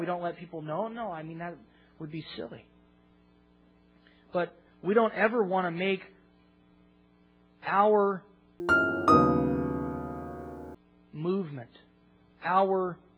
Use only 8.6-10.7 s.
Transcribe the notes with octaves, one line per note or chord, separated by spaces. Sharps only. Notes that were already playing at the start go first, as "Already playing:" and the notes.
Already playing: F3
F6
D#2 C#3 F#3 B3 D#4 D#6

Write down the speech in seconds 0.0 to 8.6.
don't let people know? No, I mean, that would be silly. But we don't ever want to make our